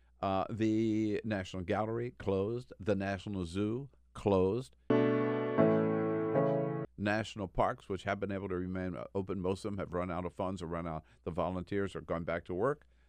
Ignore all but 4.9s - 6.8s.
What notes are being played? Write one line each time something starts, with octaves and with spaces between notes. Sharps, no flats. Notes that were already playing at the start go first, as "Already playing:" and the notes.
Already playing: B2 A3 D4
A2 E3 A3 C#4
C#3 E3 A3 C#4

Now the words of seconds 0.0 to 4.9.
Uh, the National Gallery closed. The National Zoo closed.